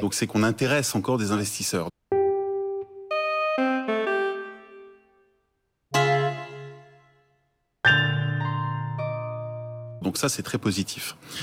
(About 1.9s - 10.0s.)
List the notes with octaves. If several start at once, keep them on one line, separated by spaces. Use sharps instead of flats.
G4
D#5
C4
A3
G4
C#3 F4 G#4 E5
A#2 D3 G6 A6 F7
A#5 C6
D#5 D6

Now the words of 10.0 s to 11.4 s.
Donc, ça, c'est très positif.